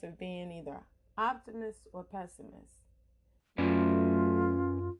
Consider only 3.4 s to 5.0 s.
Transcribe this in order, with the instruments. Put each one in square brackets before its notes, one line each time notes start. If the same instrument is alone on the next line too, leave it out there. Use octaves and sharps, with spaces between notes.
[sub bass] F#2 [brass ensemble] F#3 A3 [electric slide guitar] C#4 B4 D5 [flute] F4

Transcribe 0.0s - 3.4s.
of being either optimists or pessimists.